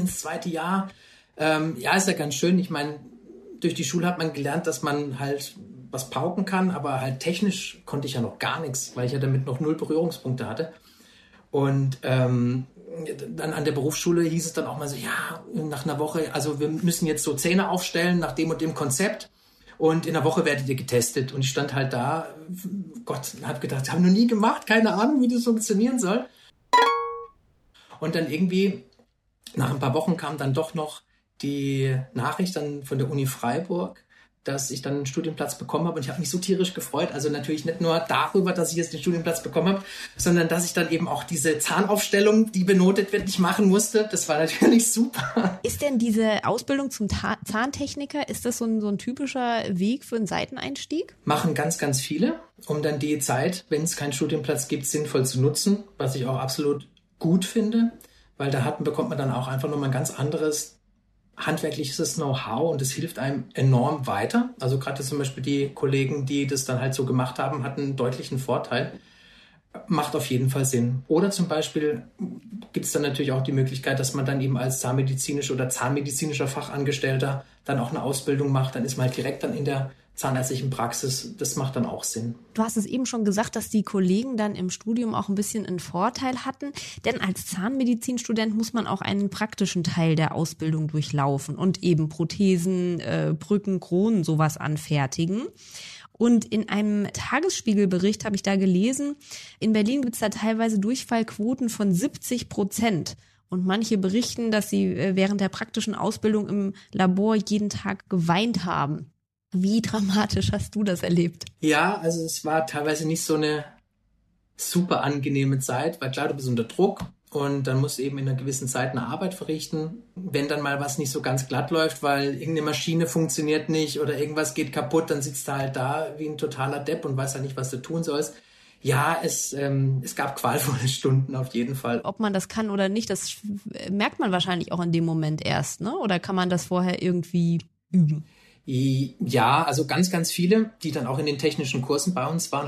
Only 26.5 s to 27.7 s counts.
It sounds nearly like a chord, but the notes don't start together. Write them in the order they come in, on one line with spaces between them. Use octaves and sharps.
B5 A#4 G#5 C#6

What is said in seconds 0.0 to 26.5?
ins zweite Jahr. Ähm, ja, ist ja ganz schön. Ich meine, durch die Schule hat man gelernt, dass man halt was pauken kann, aber halt technisch konnte ich ja noch gar nichts, weil ich ja damit noch null Berührungspunkte hatte. Und ähm, dann an der Berufsschule hieß es dann auch mal so, ja, nach einer Woche, also wir müssen jetzt so Zähne aufstellen nach dem und dem Konzept. Und in einer Woche werdet ihr getestet. Und ich stand halt da, Gott, hab gedacht, haben noch nie gemacht, keine Ahnung, wie das funktionieren soll.